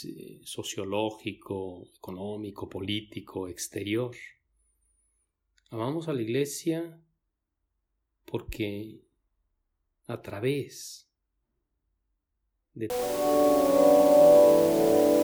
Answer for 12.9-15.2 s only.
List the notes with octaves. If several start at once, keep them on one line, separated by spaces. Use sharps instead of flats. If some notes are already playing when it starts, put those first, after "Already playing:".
Already playing: B3
G3 D4 F#4
D3
F#3 C#4
C#3
F#3 B3 D4
C#3
G3 D4 F#4
E3
A3 E4
G2
D3 F#3
G2
E3 G3